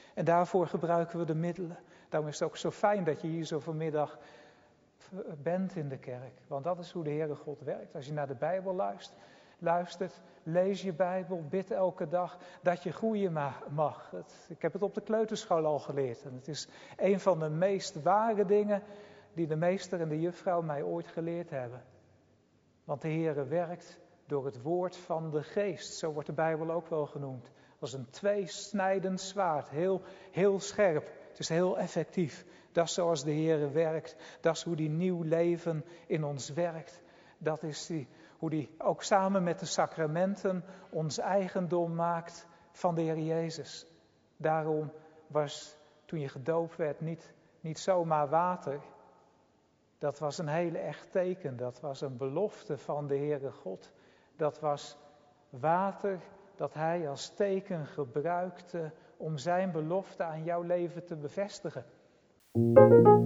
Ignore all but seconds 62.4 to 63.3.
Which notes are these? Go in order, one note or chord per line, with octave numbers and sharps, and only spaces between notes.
A#2
A#2 G#4 C5
A#4
F3
G#4